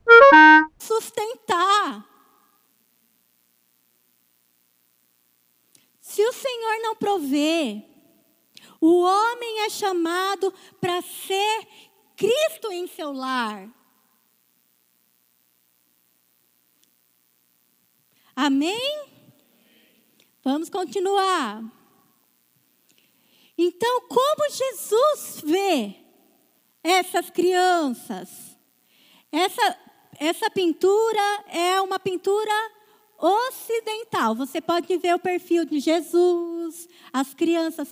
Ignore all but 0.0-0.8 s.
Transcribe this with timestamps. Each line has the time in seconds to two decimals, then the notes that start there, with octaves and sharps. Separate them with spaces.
0.10 A#4
0.21 C#5
0.33 D#4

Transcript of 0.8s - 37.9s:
sustentar. Se o Senhor não prover, o homem é chamado para ser Cristo em seu lar. Amém? Vamos continuar. Então, como Jesus vê essas crianças? Essa, essa pintura é uma pintura ocidental. Você pode ver o perfil de Jesus, as crianças